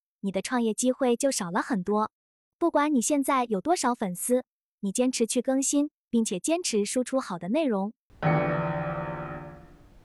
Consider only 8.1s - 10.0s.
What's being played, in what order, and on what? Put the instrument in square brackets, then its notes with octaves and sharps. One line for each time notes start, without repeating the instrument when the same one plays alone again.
[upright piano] A#1 E2 D3 E3 G4 C#7